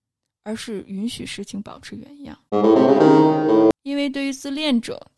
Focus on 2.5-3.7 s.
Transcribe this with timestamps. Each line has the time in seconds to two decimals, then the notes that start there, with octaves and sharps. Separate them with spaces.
2.52 G#2
2.63 A2
2.76 C3
2.88 C#3
3.00 D#3
3.48 A2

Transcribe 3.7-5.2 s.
因为对于自恋者，